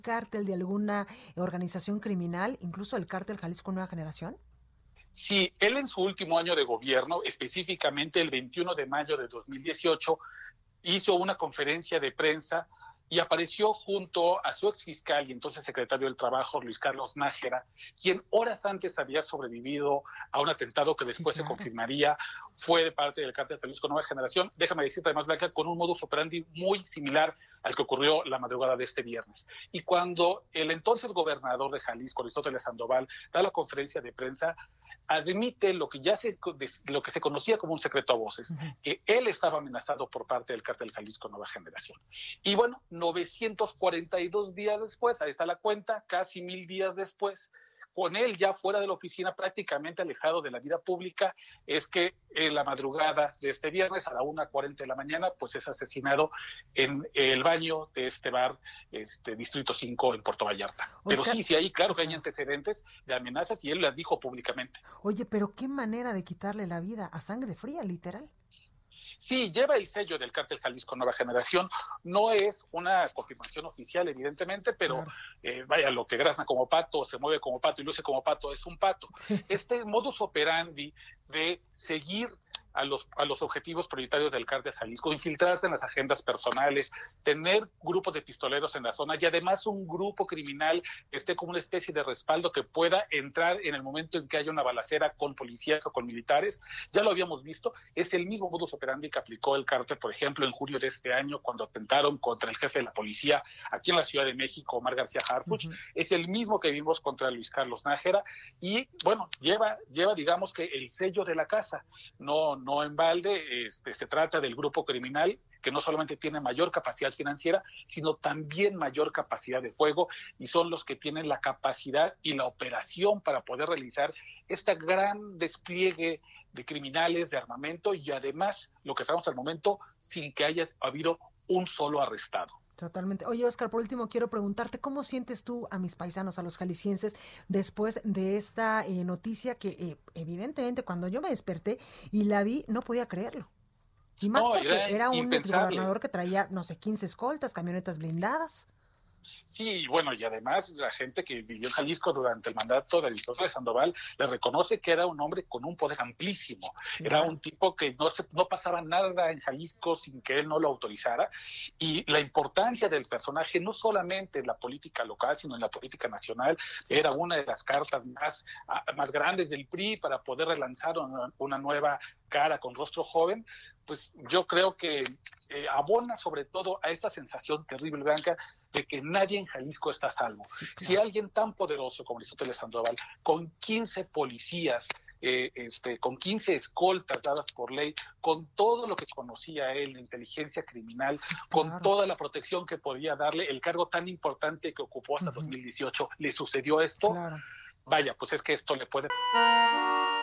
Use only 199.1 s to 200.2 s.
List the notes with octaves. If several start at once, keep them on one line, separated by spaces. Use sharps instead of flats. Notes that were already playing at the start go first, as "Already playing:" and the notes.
Already playing: B4 B5
A#3 A#4 A#5
D4 F#4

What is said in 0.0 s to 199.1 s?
cártel, de alguna organización criminal, incluso el cártel Jalisco Nueva Generación? Sí, él en su último año de gobierno, específicamente el 21 de mayo de 2018, hizo una conferencia de prensa y apareció junto a su ex fiscal y entonces secretario del Trabajo, Luis Carlos Nájera, quien horas antes había sobrevivido a un atentado que después se confirmaría fue de parte del cártel Jalisco Nueva Generación. Déjame decirte además, Blanca, con un modus operandi muy similar al que ocurrió la madrugada de este viernes. Y cuando el entonces gobernador de Jalisco, Aristóteles Sandoval, da la conferencia de prensa, admite lo que ya se lo que se conocía como un secreto a voces, que él estaba amenazado por parte del cártel Jalisco Nueva Generación. Y bueno, 942 días después, ahí está la cuenta, casi mil días después, con él ya fuera de la oficina, prácticamente alejado de la vida pública, es que en la madrugada de este viernes a la 1.40 de la mañana, pues es asesinado en el baño de este bar, este Distrito 5 en Puerto Vallarta. pero sí, sí, ahí claro que hay antecedentes de amenazas y él las dijo públicamente. Oye, pero qué manera de quitarle la vida a sangre fría, literal. Sí, lleva el sello del cártel Jalisco Nueva Generación. No es una confirmación oficial, evidentemente, pero eh, vaya, lo que grazna como pato, se mueve como pato y luce como pato, es un pato. Este modus operandi de seguir a los, a los objetivos prioritarios del cártel Jalisco, infiltrarse en las agendas personales, tener grupos de pistoleros en la zona y además un grupo criminal que esté como una especie de respaldo que pueda entrar en el momento en que haya una balacera con policías o con militares. Ya lo habíamos visto, es el mismo modus operandi que aplicó el cártel, por ejemplo, en julio de este año cuando atentaron contra el jefe de la policía aquí en la Ciudad de México, Omar García Harfuch. Es el mismo que vimos contra Luis Carlos Nájera y bueno, lleva, lleva digamos que el sello de la casa. No, no en balde, este, se trata del grupo criminal que no solamente tiene mayor capacidad financiera, sino también mayor capacidad de fuego y son los que tienen la capacidad y la operación para poder realizar este gran despliegue de criminales, de armamento y además, lo que sabemos al momento, sin que haya habido un solo arrestado. Totalmente. Oye, Oscar, por último quiero preguntarte, ¿cómo sientes tú a mis paisanos, a los jaliscienses, después de esta eh, noticia que eh, evidentemente cuando yo me desperté y la vi, no podía creerlo? Y más porque era, un gobernador que traía, no sé, 15 escoltas, camionetas blindadas. Sí, bueno, y además la gente que vivió en Jalisco durante el mandato de Aristóteles Sandoval le reconoce que era un hombre con un poder amplísimo. Era un tipo que no, se, no pasaba nada en Jalisco sin que él no lo autorizara. Y la importancia del personaje, no solamente en la política local, sino en la política nacional, era una de las cartas más, más grandes del PRI para poder relanzar una nueva cara, con rostro joven, pues yo creo que eh, abona sobre todo a esta sensación terrible, Blanca, de que nadie en Jalisco está a salvo. Si alguien tan poderoso como Aristóteles Sandoval, con 15 policías, eh, este, con 15 escoltas dadas por ley, con todo lo que conocía él de inteligencia criminal, con toda la protección que podía darle, el cargo tan importante que ocupó hasta 2018, le sucedió esto vaya, pues es que esto le puede